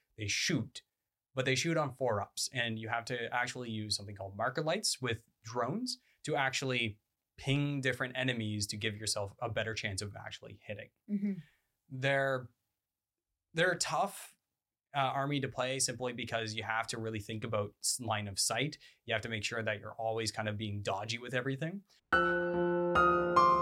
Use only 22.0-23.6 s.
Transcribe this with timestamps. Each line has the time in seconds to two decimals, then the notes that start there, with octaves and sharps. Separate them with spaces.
22.12 F3 E6 F#6
22.54 F3
22.95 F3 D#6 F6
23.36 C6 D6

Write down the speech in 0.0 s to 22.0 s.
they shoot but they shoot on four ups and you have to actually use something called markerlights with drones to actually ping different enemies to give yourself a better chance of actually hitting hmm they're they're a tough uh, army to play simply because you have to really think about line of sight you have to make sure that you're always kind of being dodgy with everything